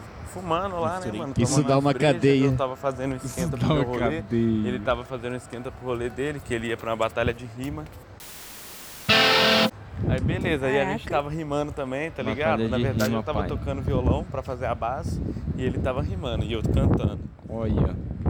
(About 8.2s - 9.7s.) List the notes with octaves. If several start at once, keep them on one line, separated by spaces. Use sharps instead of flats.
A3 C4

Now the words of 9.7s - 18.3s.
Aí beleza, aí a gente tava rimando também, tá Batalha ligado? Na de verdade rima, eu tava pai. tocando violão pra fazer a base e ele tava rimando e eu cantando. Olha.